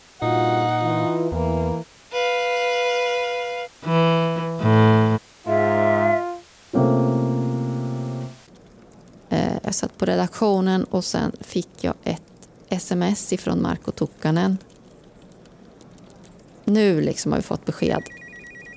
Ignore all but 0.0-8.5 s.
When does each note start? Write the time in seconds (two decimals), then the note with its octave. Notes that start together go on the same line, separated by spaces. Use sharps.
0.22 G2 A#2 D#4 F4 F#4 F#5
0.82 E3 F4
1.32 E2 E3 A#3
2.13 B4 F5
3.85 E3
4.61 A2
5.47 G#2 F4 E5
6.73 C3 A3 A#3 C#4 F4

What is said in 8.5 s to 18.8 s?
eh, jag satt på redaktionen och sen fick jag ett sms ifrån Marko Tukkanen nu liksom har vi fått besked.